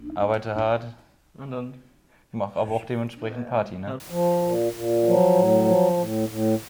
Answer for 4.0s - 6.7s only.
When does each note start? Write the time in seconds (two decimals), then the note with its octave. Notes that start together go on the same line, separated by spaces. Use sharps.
4.10 F3
4.42 A#2
4.72 A#2
5.04 F3 F#3
5.35 A2
5.65 F3
5.97 A2
6.28 A2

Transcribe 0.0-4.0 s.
Arbeite hart, Und dann mach aber auch dementsprechend Party, ne?